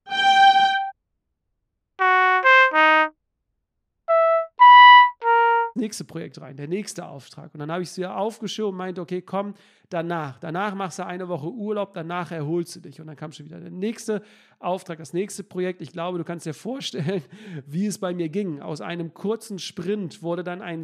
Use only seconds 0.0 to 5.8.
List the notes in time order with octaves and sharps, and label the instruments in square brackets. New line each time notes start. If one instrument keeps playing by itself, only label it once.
[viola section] G5
[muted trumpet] F#4
C5
D#4
[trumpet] E5
B5
A#4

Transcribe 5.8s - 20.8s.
nächste Projekt rein, der nächste Auftrag. Und dann habe ich sie aufgeschoben und meinte, okay, komm, danach. Danach machst du eine Woche Urlaub, danach erholst du dich. Und dann kam schon wieder der nächste Auftrag, das nächste Projekt. Ich glaube, du kannst dir vorstellen, wie es bei mir ging. Aus einem kurzen Sprint wurde dann ein